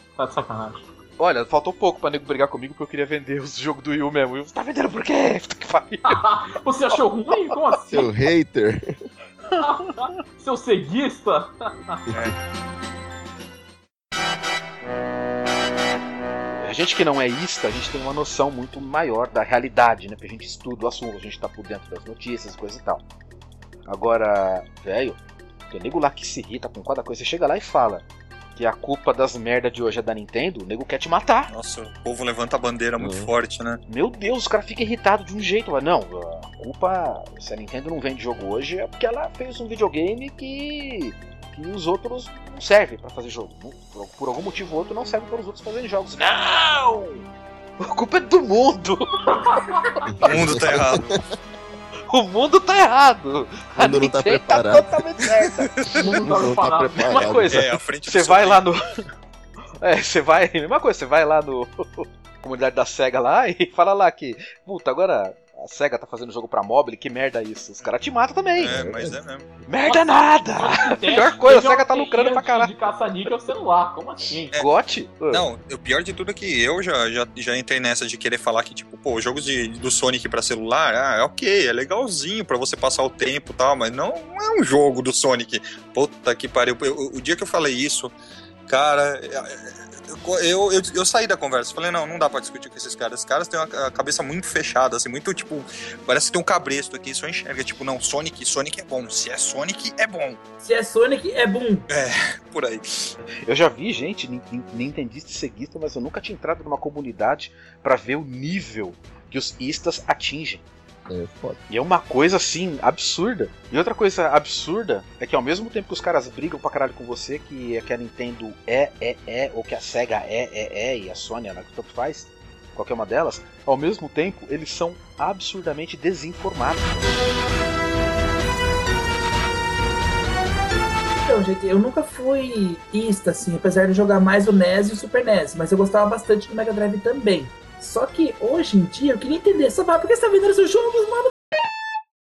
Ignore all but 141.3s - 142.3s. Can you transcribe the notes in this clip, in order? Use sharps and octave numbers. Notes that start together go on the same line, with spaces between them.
D#5
A#5
A5